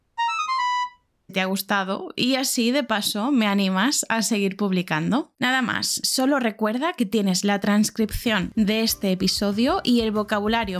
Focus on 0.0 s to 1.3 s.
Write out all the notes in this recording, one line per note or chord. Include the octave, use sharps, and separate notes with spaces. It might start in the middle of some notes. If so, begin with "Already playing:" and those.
A#5
E6
D#6
C6
B5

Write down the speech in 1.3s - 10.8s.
te ha gustado y así de paso me animas a seguir publicando. Nada más, solo recuerda que tienes la transcripción de este episodio y el vocabulario